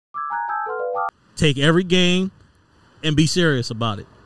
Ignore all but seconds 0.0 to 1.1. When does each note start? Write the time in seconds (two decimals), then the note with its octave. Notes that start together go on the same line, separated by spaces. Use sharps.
0.14 D6 E6 G#6
0.30 G#5 A#5 F#6 G#6
0.48 G#5 A5 D#6 E6 G6 G#6
0.66 A4 B4 F#5 C6 F6
0.79 B4 D5 F5
0.93 F5 G5 A5 D6 D#6 F6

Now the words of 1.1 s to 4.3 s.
Take every game and be serious about it.